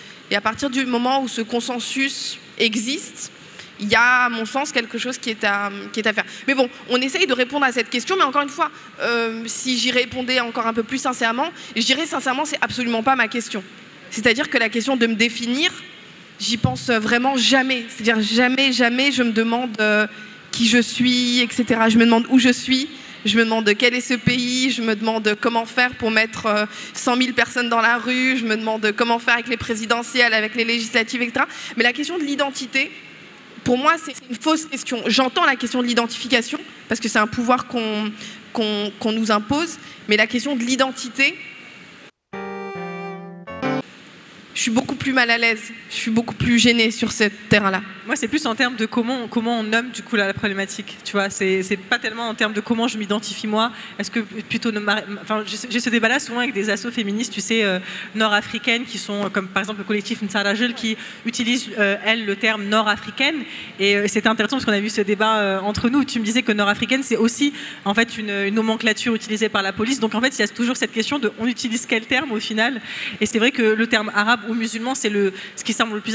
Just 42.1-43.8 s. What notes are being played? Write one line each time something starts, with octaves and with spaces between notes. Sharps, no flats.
G3 G4 G#4 A#4
F3 G3
F2 A3 C#5
D3 G3 C4 G4 F#5